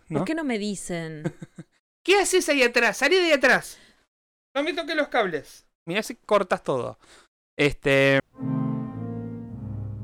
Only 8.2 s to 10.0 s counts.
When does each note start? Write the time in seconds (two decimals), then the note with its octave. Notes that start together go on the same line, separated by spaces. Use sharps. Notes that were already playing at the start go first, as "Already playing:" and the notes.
8.38 C3 D#3 A3 C4
8.92 A1 A#3
9.48 C2 G#2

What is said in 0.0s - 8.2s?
¿No? ¿Por qué no me dicen? ¿Qué haces ahí atrás? Salí de ahí atrás. No me toques los cables. Mirá si cortas todo. Este.